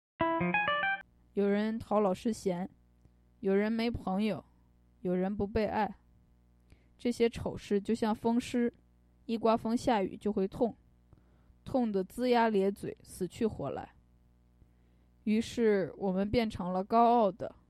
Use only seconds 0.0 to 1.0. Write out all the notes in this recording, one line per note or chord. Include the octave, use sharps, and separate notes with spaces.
E4
F3
G#5
D5
G5